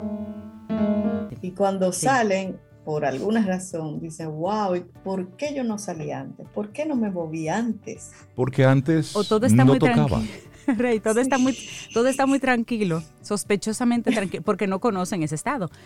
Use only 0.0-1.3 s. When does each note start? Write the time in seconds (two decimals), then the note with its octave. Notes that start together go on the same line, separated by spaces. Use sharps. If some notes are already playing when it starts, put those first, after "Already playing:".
Already playing: G#3 A3
0.69 A3
0.77 G#3
1.04 A#3